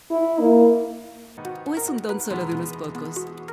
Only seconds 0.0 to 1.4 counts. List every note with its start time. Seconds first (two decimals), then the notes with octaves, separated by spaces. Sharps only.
0.11 E4
0.40 A#3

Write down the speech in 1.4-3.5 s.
¿O es un don solo de unos pocos?